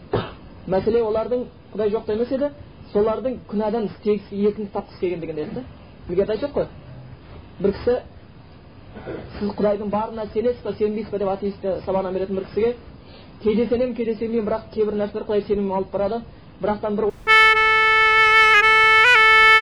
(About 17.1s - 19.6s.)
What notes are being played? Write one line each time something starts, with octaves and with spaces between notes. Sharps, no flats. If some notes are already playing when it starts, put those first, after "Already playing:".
A4
A4
G#4
A4
B4
A4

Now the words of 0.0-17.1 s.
мәселе олардың құдай жоқта емес еді солардың күнәдан еркіндік тапқысы келгендігінде еді да. Ілгеріде айтып қой бір кісі сіз құдайдың барына сенесіз ба сенбейсіз ба деп атеистке сабағынан беретін бір кісіге кейде сенемін кейде сенбеймін бірақ кейбір нәрселер құдай сеніміме алып барады бірақтан бір